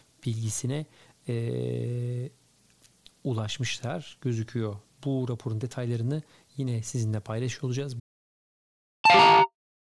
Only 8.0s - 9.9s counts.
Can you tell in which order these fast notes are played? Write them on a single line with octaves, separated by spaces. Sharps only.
A5 F5 G4 A#5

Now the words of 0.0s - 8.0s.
bilgisine e, ulaşmışlar gözüküyor. Bu raporun detaylarını yine sizinle paylaşıyor olacağız.